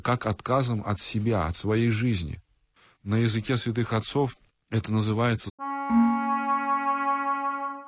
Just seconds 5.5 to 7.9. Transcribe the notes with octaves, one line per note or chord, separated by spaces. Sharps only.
C#4
A#3